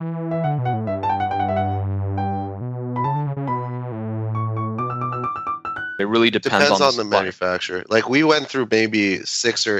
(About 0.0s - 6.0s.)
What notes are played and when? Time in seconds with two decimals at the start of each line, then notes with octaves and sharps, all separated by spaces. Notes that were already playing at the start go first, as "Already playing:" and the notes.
Already playing: E3
0.31 E5
0.44 D3 F#5
0.58 B2
0.65 F#5
0.73 A2
0.87 G2 E5
1.03 A5
1.09 G5
1.20 F#5
1.31 G5
1.40 F#5
1.48 E5
1.56 F#5
2.18 G5
2.61 B2
2.96 B5
3.04 C#3 A5
3.15 D3
3.27 C#3
3.37 C#3
3.47 B2 B5
3.92 A2
4.35 C#6
4.57 C#6
4.78 B2 D6
4.90 E6
5.01 D6
5.12 E6
5.24 D6
5.36 E6
5.47 D6
5.65 E6
5.76 F#6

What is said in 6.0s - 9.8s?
It really depends, depends on, on, the, the manufacturer. Like we went through maybe six or